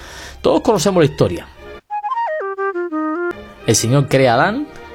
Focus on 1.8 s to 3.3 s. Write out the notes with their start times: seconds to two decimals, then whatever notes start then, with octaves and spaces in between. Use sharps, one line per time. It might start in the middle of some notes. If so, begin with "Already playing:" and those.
1.90 G#5
2.03 G#5
2.10 C6
2.15 A#5
2.27 D#5
2.41 G4
2.57 G4
2.74 F4
2.91 D#4
3.15 F4